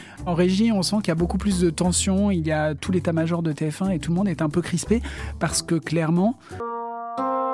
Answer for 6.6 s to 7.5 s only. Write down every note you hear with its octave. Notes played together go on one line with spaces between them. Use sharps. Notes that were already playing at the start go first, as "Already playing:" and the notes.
Already playing: A#3
C4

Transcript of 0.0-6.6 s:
En régie, on sent qu'il y a beaucoup plus de tension. Il y a tout l'état-major de TF1 et tout le monde est un peu crispé parce que clairement,